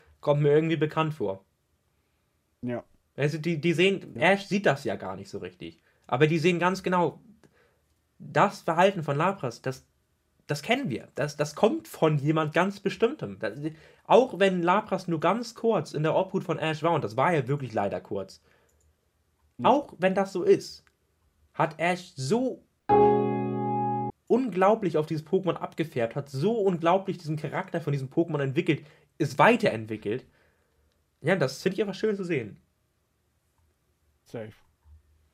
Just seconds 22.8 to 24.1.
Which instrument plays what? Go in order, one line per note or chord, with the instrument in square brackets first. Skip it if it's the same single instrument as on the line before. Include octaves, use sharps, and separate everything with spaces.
[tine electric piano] B2 G#3 C#4 F#4 [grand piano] G#4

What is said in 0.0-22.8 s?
kommt mir irgendwie bekannt vor. Ja, Also die, die sehen, Ash sieht das ja gar nicht so richtig. Aber die sehen ganz genau, das Verhalten von Lapras, das, das kennen wir. Das, das kommt von jemand ganz Bestimmtem. Das, auch wenn Lapras nur ganz kurz in der Obhut von Ash war, und das war ja wirklich leider kurz, Ja. Auch wenn das so ist, hat Ash so